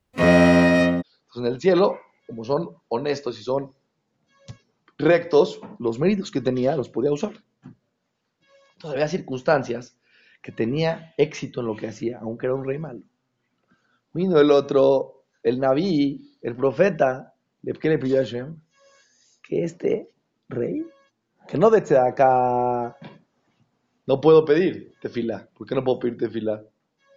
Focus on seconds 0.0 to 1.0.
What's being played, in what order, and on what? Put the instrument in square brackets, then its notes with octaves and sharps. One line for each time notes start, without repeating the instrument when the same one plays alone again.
[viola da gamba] F2 [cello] C4 D#5